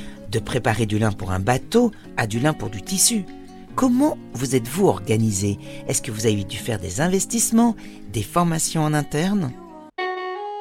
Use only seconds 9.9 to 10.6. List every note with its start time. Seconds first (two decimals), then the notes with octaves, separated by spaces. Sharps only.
9.98 F#4
10.17 F#4
10.36 G#4